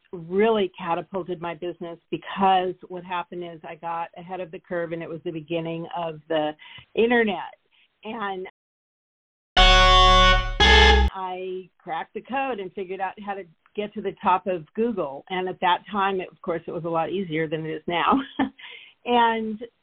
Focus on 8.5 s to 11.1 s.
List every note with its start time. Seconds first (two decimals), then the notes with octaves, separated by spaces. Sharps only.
9.57 D1 C#5 F#5
10.60 C2 G#4 A4